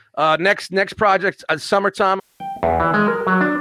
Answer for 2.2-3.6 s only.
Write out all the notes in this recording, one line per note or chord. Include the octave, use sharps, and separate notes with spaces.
G5
E2
E3
G#3
A#4
F#3
D4